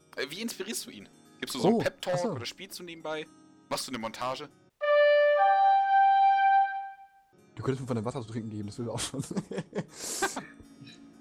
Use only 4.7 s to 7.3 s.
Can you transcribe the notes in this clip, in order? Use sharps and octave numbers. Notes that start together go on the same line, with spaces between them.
D5
G5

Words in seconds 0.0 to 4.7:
wie inspirierst du ihn? Gibst du so Oh, einen Pep-Talk so. oder spielst du nebenbei? Machst du eine Montage?